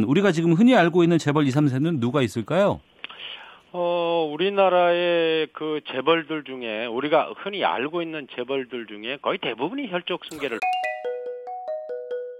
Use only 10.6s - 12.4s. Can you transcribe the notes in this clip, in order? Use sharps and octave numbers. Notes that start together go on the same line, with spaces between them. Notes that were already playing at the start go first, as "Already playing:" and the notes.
F#5 D#7
F7
D#5 B6 D#7
B4
B4
F#5
D#5
B4
B4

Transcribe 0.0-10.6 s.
우리가 지금 흔히 알고 있는 재벌 2, 3세는 누가 있을까요? 어, 우리나라의 그 재벌들 중에 우리가 흔히 알고 있는 재벌들 중에 거의 대부분이 혈족 승계를